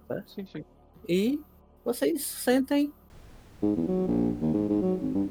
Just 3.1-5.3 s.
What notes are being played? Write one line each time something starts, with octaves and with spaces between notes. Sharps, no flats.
G#2
E2
F#3
A#1
D#2
G#2
G#2
F#3
G#1
G2